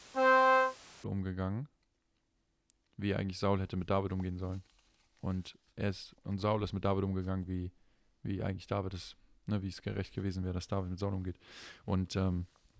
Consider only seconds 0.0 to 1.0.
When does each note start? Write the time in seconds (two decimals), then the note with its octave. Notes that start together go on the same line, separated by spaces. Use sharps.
0.17 C4 C5